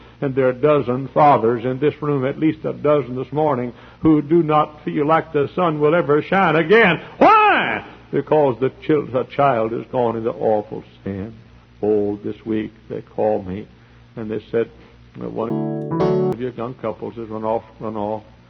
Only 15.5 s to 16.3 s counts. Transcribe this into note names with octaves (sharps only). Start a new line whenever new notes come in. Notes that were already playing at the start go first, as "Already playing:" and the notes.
Already playing: D3 A3 D4 E4 F#4
E3
D3 F#3 A3 D4 F#4